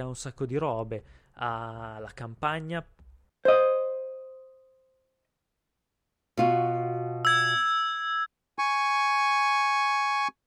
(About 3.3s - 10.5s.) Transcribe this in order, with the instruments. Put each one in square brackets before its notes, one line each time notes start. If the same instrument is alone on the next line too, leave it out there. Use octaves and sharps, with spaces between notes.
[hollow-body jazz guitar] C5 D#5
[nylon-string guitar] B2 F4 F#4
[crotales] E6 G#6
[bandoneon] G#5 C#6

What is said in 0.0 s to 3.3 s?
ha un sacco di robe. Ha la campagna